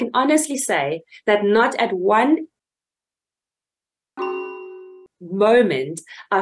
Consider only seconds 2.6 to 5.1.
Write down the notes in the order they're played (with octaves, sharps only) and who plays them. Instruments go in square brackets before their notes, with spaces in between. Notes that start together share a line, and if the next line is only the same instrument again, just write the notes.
[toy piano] C#4 F#4 G#4 B5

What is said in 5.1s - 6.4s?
moment I